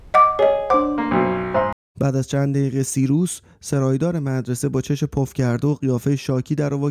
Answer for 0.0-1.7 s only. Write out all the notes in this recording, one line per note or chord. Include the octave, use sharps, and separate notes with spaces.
D#5 F#5 D6
G#4 C#5 D#5
D4 C5 F#5 D6
A#3
B1 F#2 B2
G#2 C5 E5 C6